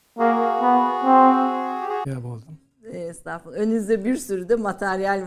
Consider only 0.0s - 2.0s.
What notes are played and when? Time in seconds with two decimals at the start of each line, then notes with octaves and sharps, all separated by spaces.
0.19 A#3 F#4 G#4
0.62 B3
1.04 C4
1.81 G4
1.89 F#4 G#4